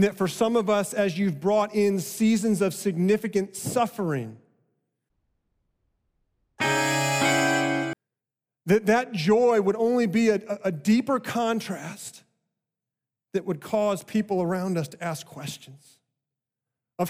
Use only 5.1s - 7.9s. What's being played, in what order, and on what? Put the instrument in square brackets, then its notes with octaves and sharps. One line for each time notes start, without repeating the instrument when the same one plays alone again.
[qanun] C#3 G5 [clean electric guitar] D#4 [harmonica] G#4 D5 E5 [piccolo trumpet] G#5
[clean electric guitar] C#4 C5 F#5 [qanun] E4 [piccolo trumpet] G5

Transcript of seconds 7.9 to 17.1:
that that joy would only be a, a deeper contrast that would cause people around us to ask questions of